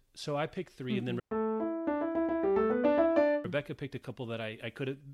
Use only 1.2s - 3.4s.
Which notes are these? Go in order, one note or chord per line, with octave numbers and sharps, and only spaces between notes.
A3 A4
E4
D4
E4
E4
E4
G3 G4
A3 A4
B3 B4
D4 D5
E4 E5
D4 D5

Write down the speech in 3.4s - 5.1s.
Rebecca picked a couple that I, I could have